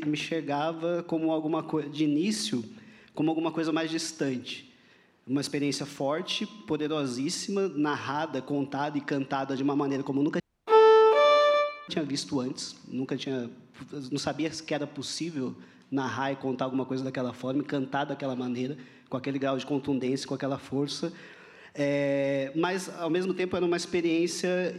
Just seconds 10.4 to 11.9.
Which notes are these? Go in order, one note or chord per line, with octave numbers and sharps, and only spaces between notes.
A4
D5